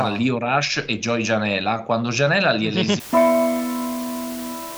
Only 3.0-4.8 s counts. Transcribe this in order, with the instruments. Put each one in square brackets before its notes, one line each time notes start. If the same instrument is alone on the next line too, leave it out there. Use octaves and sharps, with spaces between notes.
[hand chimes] B3 C#7 [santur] E4 D5 C6